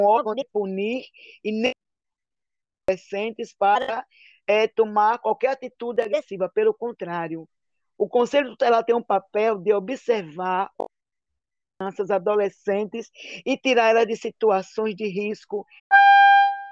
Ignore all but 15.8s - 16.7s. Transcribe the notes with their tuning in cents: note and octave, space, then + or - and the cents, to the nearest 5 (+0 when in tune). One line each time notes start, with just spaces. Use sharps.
G5 +30